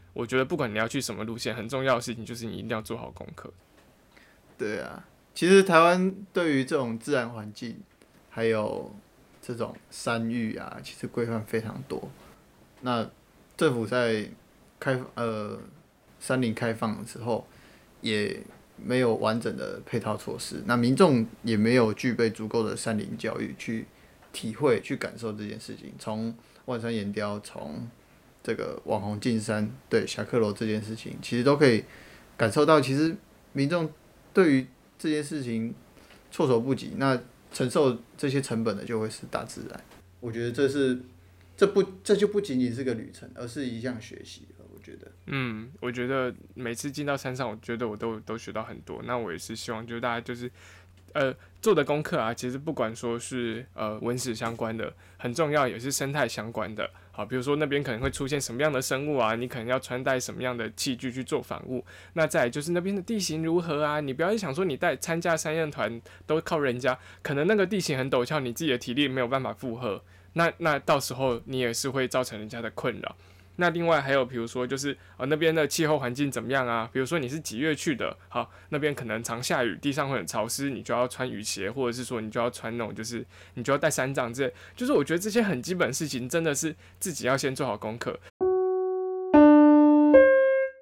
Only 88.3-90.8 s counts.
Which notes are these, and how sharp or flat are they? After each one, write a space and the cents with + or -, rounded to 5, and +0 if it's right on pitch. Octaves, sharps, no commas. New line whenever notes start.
F#4 +15
D4 +20
C5 +30